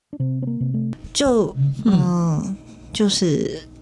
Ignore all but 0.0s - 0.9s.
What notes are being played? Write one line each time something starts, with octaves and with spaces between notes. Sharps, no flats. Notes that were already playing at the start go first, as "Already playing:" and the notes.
D4
C3 C4
C4
A#3
C3
A3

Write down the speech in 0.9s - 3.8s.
就嗯，就是